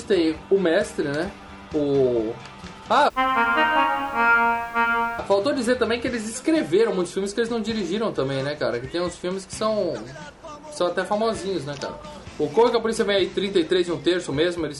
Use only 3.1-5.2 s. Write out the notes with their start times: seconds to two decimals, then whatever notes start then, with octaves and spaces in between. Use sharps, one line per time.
3.17 C4
3.36 A#3
3.56 D#4
3.76 C#4
4.15 A#3
4.75 A#3